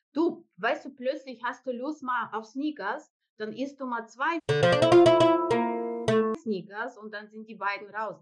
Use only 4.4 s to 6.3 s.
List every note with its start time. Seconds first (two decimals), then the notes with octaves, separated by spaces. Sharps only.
4.49 D3
4.63 F3
4.72 D4
4.82 E4
4.92 F4
5.06 E4
5.20 E4
5.51 A#3
6.08 A3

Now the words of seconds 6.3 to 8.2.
Sneakers und dann sind die beiden raus.